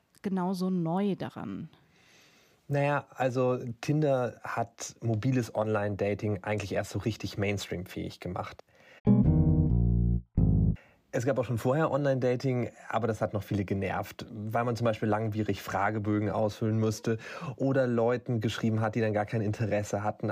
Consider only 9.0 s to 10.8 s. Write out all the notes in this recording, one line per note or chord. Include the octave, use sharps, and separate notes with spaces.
B2 G3 G#3
F#1 E2 B2 D#3
A#1
G#1 F2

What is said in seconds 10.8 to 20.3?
Es gab auch schon vorher Online-Dating, aber das hat noch viele genervt, weil man zum Beispiel langwierig Fragebögen ausfüllen musste oder Leuten geschrieben hat, die dann gar kein Interesse hatten.